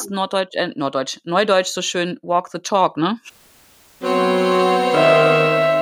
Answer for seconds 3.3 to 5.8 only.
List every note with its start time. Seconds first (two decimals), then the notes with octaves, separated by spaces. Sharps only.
4.03 F#3 B3 C4 C5 C#5
4.94 D#3 E5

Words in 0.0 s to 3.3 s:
das Norddeutsch, äh, Norddeutsch, Neudeutsch so schön, walk the talk, ne?